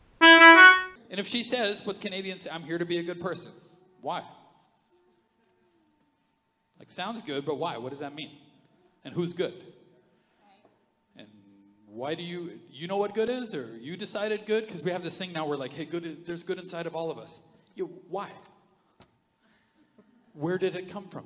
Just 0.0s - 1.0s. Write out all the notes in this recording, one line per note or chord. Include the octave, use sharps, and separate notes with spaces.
E4
E4
F#4